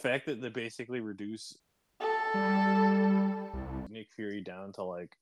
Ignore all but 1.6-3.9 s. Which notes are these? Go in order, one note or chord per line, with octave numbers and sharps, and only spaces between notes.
A4
G3
C2